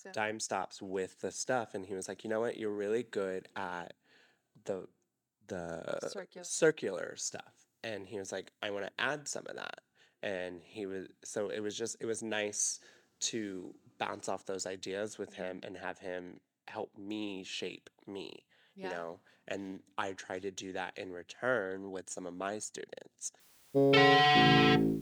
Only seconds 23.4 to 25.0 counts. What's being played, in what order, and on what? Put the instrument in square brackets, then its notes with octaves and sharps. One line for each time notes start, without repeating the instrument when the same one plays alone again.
[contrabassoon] C#3
[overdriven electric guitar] A4 F#5
[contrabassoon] A1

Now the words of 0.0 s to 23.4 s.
Yeah. dime stops with the stuff and he was like you know what you're really good at the the Circular. circular stuff and he was like i want to add some of that and he was so it was just it was nice to bounce off those ideas with him mm-hmm. and have him help me shape me Yeah. you know and i try to do that in return with some of my students